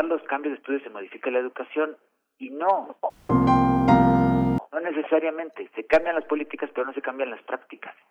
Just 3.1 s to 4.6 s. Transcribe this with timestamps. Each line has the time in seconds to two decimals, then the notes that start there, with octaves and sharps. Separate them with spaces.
3.29 C2 C3 F3 A#3 C6
3.47 G5 C6
3.88 C2 C3 F3 A#3 F5 A#5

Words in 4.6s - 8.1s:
no necesariamente, se cambian las políticas pero no se cambian las prácticas